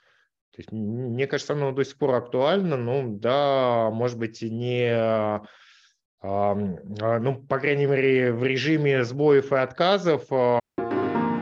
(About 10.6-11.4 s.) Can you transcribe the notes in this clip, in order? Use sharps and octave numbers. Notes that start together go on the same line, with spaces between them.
A#2 F4
G#2 C3
F4
C3 D#3
D3 F3 A#3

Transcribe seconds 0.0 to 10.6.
То есть, мне кажется, оно до сих пор актуально, ну да, может быть, не ну, по крайней мере, в режиме сбоев и отказов,